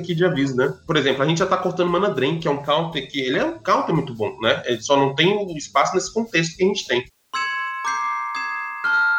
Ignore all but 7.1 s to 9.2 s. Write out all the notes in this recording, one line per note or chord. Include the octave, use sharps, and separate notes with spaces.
C6 E6 G#6 C#7 E7
A#5 D6 G6 C7
D#6 G#6 C7 E7
A5 C#6 F6 F#6